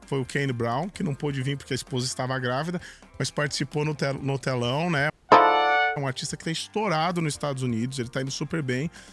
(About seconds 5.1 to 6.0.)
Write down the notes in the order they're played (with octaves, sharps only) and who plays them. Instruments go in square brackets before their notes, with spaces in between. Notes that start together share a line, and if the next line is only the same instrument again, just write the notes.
[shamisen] F3 D#4 E4 [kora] A4 [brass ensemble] D5 F#5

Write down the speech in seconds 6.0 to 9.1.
Um artista que está estourado nos Estados Unidos, ele está indo super bem.